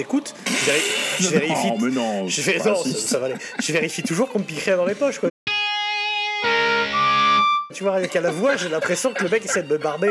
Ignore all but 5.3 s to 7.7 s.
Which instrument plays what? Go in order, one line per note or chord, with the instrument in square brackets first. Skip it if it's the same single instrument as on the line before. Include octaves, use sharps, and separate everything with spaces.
[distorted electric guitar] G#4
[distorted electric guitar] G#3 C#4 [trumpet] A#4
[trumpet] D6